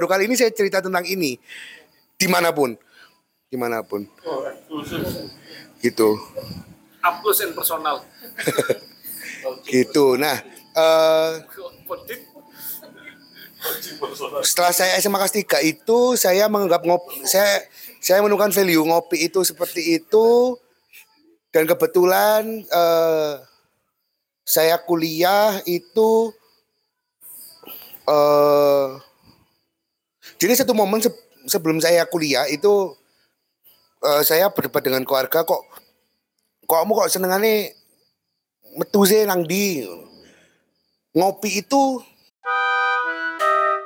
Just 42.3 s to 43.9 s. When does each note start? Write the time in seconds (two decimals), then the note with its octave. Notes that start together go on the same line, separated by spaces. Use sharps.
42.46 B4 G5 D#6
43.06 E4 F#6
43.40 G4 D#5 E5 D#6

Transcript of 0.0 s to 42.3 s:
kali ini saya cerita tentang ini di mana pun, di mana pun gitu. Up close and personal. gitu. Nah, eh setelah saya SMA kelas 3 itu saya menganggap ngopi saya saya menemukan value ngopi itu seperti itu dan kebetulan eh, saya kuliah itu eh jadi satu momen se- sebelum saya kuliah itu eh, saya berdebat dengan keluarga kok kok kamu kok senengannya metu sih nang di ngopi itu